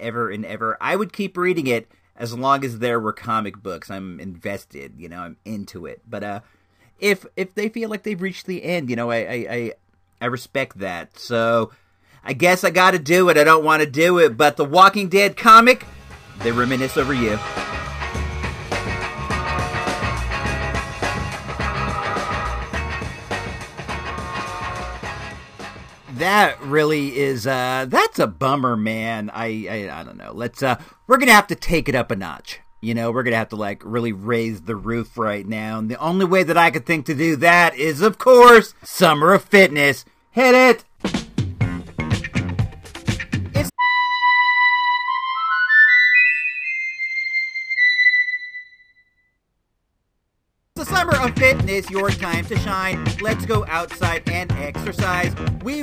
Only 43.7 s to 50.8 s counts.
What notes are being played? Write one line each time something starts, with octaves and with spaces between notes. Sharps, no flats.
B5
C6
C6
E6
F#6
A6
B6
D#7
E7
D#7
C7
B6